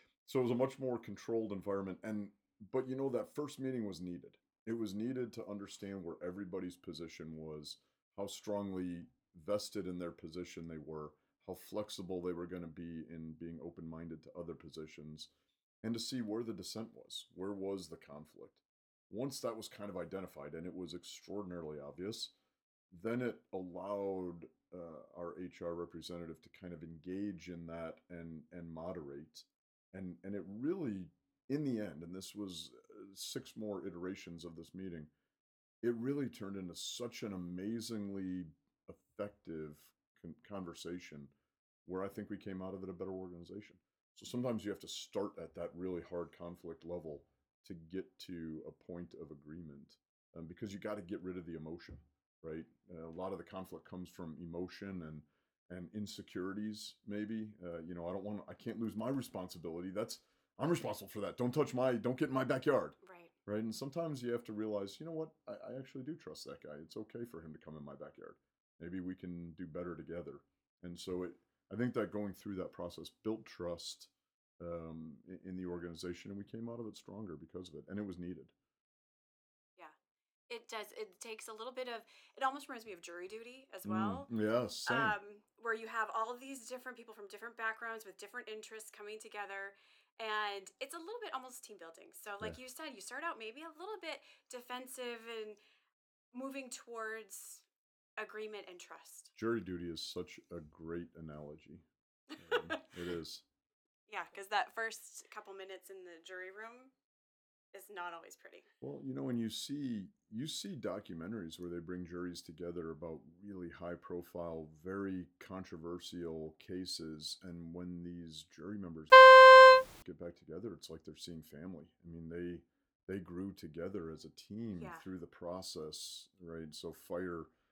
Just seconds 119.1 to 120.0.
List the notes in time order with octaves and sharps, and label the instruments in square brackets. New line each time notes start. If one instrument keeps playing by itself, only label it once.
[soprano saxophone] C5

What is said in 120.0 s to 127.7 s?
get back together, it's like they're seeing family. I mean, they they grew together as a team Yeah. through the process, right? So fire